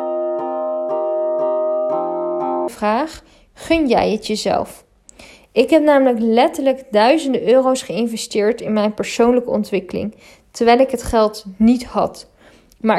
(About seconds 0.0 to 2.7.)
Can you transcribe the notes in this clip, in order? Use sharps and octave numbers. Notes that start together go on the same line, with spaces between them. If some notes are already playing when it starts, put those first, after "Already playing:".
Already playing: C4 F4 A#4 D#5
C4 F4 A#4 D#5
C4 G4 A#4 D#5
C4 G4 A#4 D#5
F3 C4 D#4 G4
F3 C4 D#4 G4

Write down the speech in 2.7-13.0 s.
vraag: gun jij het jezelf? Ik heb namelijk letterlijk duizenden euro's geïnvesteerd in mijn persoonlijke ontwikkeling, terwijl ik het geld niet had. Maar